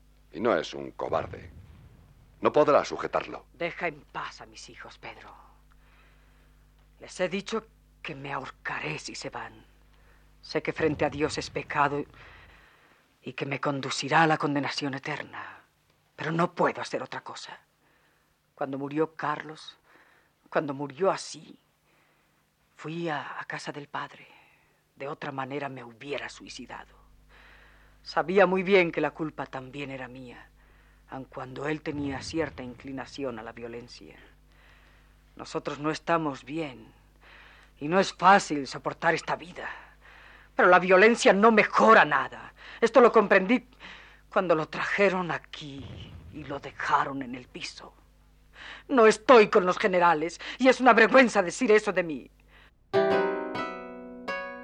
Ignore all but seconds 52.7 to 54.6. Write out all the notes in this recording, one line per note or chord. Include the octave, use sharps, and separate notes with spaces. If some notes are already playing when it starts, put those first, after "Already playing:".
E3 G3 G4
F#3 C4 D#4 B4
B3 E5
B3 C#5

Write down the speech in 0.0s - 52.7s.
Y no es un cobarde. No podrá sujetarlo. Deja en paz a mis hijos, Pedro. Les he dicho que me ahorcaré si se van. Sé que frente a Dios es pecado y que me conducirá a la condenación eterna. Pero no puedo hacer otra cosa. Cuando murió Carlos, cuando murió así, fui a, a casa del padre. De otra manera me hubiera suicidado. Sabía muy bien que la culpa también era mía, aun cuando él tenía cierta inclinación a la violencia. Nosotros no estamos bien y no es fácil soportar esta vida. Pero la violencia no mejora nada. Esto lo comprendí cuando lo trajeron aquí y lo dejaron en el piso. No estoy con los generales y es una vergüenza decir eso de mí.